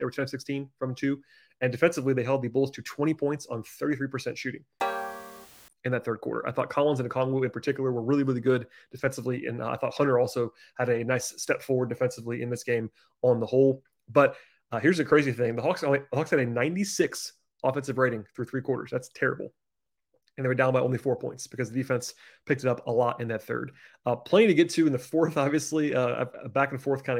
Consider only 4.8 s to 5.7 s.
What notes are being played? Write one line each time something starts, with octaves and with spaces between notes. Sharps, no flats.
G3 A#3 G4 C#5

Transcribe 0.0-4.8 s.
They were 10 16 from two. And defensively, they held the Bulls to 20 points on 33% shooting